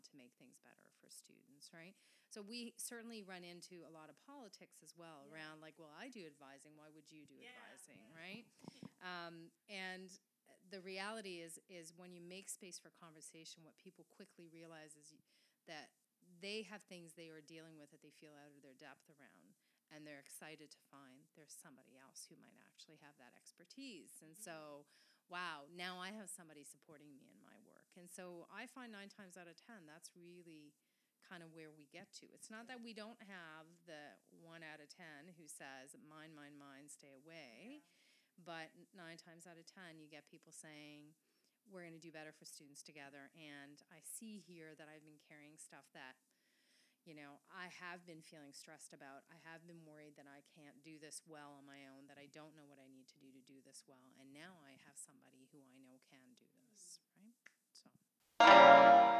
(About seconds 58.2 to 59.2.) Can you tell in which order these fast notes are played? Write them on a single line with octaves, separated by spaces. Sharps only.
A#3 E3 G3 C#3